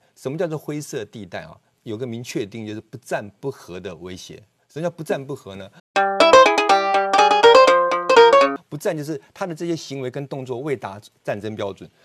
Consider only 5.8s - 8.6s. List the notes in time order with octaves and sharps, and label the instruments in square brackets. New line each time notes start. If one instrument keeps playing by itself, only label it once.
[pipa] G3
E4 E5
C5
E4 G#4
G#4
G3 G4
G3
G4
G3 G#4
G#4
G3 A#4
C5
F3 C5
F3
C5
F3 A#4
C#5
C#3